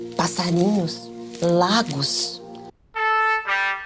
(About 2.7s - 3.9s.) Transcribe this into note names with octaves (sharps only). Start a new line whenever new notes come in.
A4
G3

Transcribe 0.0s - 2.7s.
passarinhos, lagos,